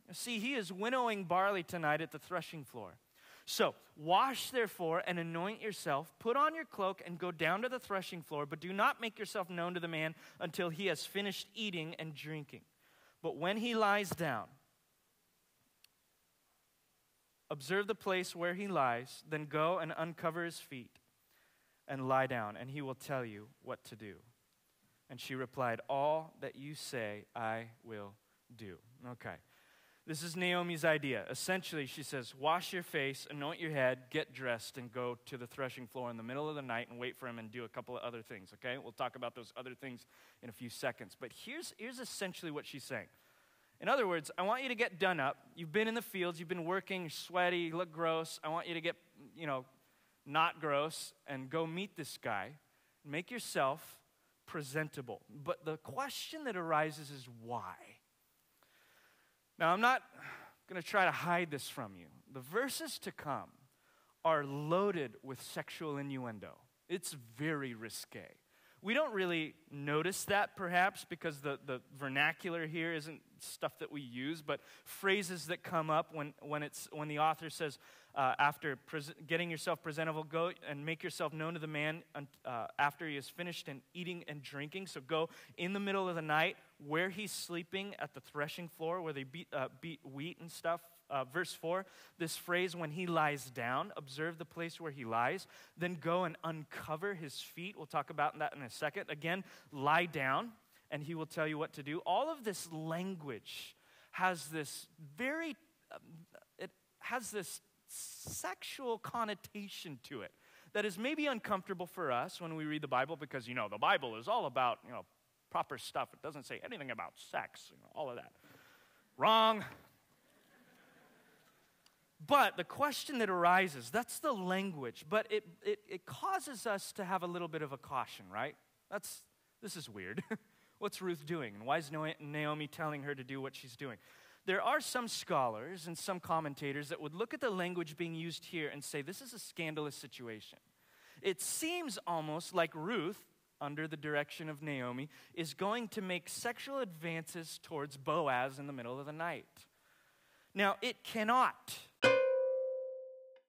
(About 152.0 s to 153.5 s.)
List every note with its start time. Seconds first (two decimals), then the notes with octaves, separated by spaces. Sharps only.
152.04 B4 C5 D5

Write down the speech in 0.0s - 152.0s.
See, he is winnowing barley tonight at the threshing floor. So, wash therefore and anoint yourself, put on your cloak, and go down to the threshing floor, but do not make yourself known to the man until he has finished eating and drinking. But when he lies down, observe the place where he lies, then go and uncover his feet and lie down, and he will tell you what to do. And she replied, All that you say, I will do. Okay. This is Naomi's idea. Essentially, she says, Wash your face, anoint your head, get dressed, and go to the threshing floor in the middle of the night and wait for him and do a couple of other things, okay? We'll talk about those other things in a few seconds. But here's, here's essentially what she's saying. In other words, I want you to get done up. You've been in the fields, you've been working, sweaty, look gross. I want you to get, you know, not gross and go meet this guy. Make yourself presentable. But the question that arises is why? Now, I'm not going to try to hide this from you. The verses to come are loaded with sexual innuendo. It's very risque. We don't really notice that perhaps because the, the vernacular here isn't stuff that we use, but phrases that come up when, when, it's, when the author says, uh, after pres- getting yourself presentable, go and make yourself known to the man uh, after he has finished and eating and drinking. So go in the middle of the night where he's sleeping at the threshing floor where they beat, uh, beat wheat and stuff. Uh, verse 4, this phrase, when he lies down, observe the place where he lies, then go and uncover his feet. We'll talk about that in a second. Again, lie down and he will tell you what to do. All of this language has this very, um, it has this sexual connotation to it that is maybe uncomfortable for us when we read the Bible because, you know, the Bible is all about, you know, proper stuff. It doesn't say anything about sex, you know, all of that. Wrong. But the question that arises, that's the language, but it, it, it causes us to have a little bit of a caution, right? That's, this is weird. What's Ruth doing? And why is Naomi telling her to do what she's doing? There are some scholars and some commentators that would look at the language being used here and say this is a scandalous situation. it seems almost like Ruth, under the direction of Naomi, is going to make sexual advances towards Boaz in the middle of the night. Now, it cannot